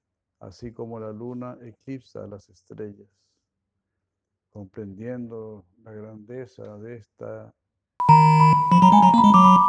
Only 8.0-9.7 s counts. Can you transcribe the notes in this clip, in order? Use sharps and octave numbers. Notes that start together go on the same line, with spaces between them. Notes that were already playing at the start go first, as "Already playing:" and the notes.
Already playing: B5
D#3 A#5
B5
F3 B5
F#3 A#5
G#3 G#5
F#3 A#5
A#3
B5
G#3
F#3 D6
B5